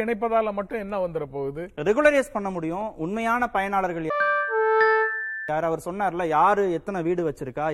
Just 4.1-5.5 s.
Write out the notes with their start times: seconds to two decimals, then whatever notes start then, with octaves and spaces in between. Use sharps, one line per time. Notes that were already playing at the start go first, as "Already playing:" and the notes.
Already playing: D5
4.20 G6
4.51 A4
4.81 A6